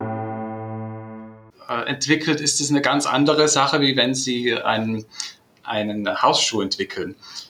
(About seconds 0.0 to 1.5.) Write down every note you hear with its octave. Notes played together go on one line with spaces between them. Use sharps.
A2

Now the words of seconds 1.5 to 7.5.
äh, entwickelt, ist es eine ganz andere Sache, wie wenn Sie einen, einen Hausschuh entwickeln.